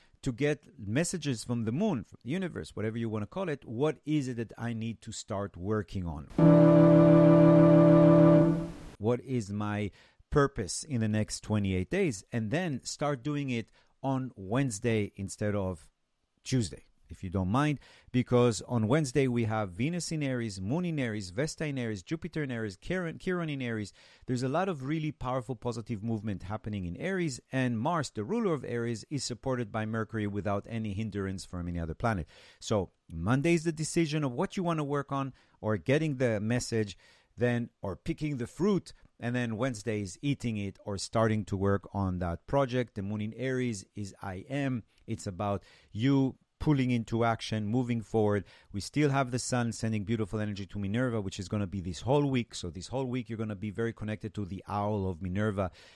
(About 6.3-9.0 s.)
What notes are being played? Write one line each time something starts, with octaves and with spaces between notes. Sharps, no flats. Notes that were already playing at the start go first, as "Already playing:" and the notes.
E3 D4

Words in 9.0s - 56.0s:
What is my purpose in the next 28 days? And then start doing it on Wednesday instead of Tuesday if you don't mind, because on Wednesday we have Venus in Aries, Moon in Aries, Vesta in Aries, Jupiter in Aries, Chiron, Chiron in Aries. There's a lot of really powerful positive movement happening in Aries, and Mars, the ruler of Aries, is supported by Mercury without any hindrance from any other planet. So Monday is the decision of what you want to work on or getting the message, then or picking the fruit and then Wednesday is eating it or starting to work on that project. The moon in Aries is I am. It's about you pulling into action, moving forward. We still have the sun sending beautiful energy to Minerva, which is going to be this whole week. So, this whole week, you're going to be very connected to the owl of Minerva